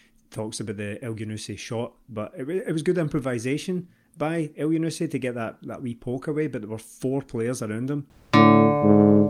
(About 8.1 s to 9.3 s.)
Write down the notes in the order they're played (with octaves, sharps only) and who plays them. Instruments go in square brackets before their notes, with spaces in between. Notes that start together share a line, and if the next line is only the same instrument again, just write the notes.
[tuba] A2 [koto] D3
[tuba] G#2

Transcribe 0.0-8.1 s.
talks about the Elyounoussi shot, but it, it was good improvisation by Elyounoussi to get that, that wee poke away, but there were four players around him.